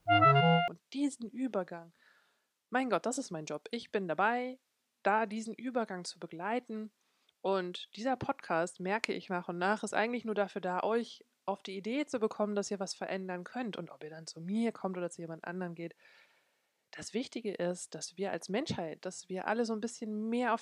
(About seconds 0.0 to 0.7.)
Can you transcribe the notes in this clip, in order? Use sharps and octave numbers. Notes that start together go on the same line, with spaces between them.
G#2 F5
C#3 E5
F5
E3